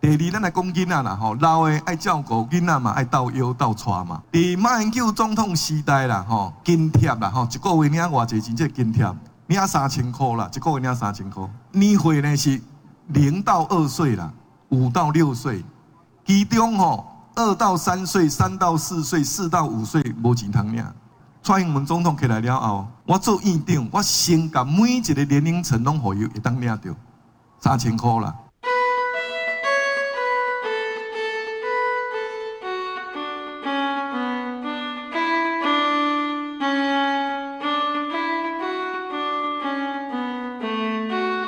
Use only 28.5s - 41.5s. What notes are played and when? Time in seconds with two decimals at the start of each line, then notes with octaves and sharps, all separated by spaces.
28.64 B4
29.14 E5
29.64 C#5
30.14 B4
30.63 A4
31.13 A4
31.63 B4
32.13 A4
32.62 F#4
33.13 D4
33.63 C#4
34.12 B3
34.63 D4
35.12 E4
35.61 D4
36.61 C#4
37.61 D4
38.11 E4
38.60 F#4
39.10 D4
39.60 C#4
40.10 B3
40.61 A3
41.10 F#4